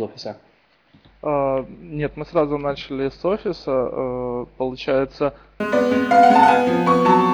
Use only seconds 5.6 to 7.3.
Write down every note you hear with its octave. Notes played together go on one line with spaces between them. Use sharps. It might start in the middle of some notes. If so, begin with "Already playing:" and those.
Already playing: G#3
B3 D5
G#3
B3 F5
F#5
G#3
A5
F#5
B3 G#5
F3
B3 C#6
F#3 A5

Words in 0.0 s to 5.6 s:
офиса? А, нет, мы сразу начали с офиса. А, получается,